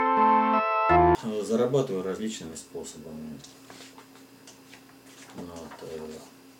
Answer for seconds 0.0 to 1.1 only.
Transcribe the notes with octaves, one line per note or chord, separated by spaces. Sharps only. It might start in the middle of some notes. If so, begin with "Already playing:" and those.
Already playing: C4 A4 C5
A3
E5
E2 F4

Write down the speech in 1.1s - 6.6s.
зарабатываю различными способами. Вот,